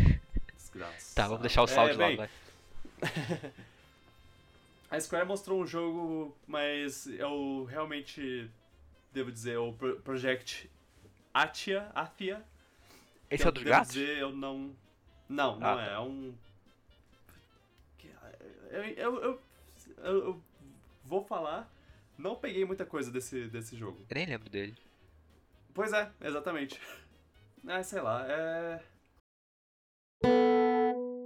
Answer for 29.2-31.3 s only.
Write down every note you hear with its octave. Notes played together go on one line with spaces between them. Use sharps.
B3 A4